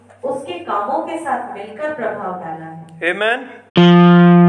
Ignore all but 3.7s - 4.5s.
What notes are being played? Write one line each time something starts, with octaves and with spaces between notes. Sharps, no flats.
F3